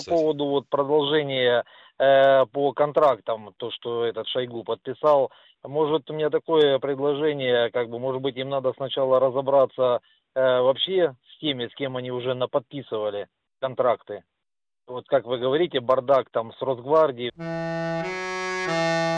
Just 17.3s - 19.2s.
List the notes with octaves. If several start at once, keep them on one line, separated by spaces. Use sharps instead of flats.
E3
F#3
E3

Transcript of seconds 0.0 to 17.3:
поводу вот продолжения э, по контрактам, то, что этот Шойгу подписал, может, у меня такое предложение, как бы, может быть, им надо сначала разобраться э, вообще с теми, с кем они уже наподписывали контракты. Вот как вы говорите, бардак там с Росгвардией,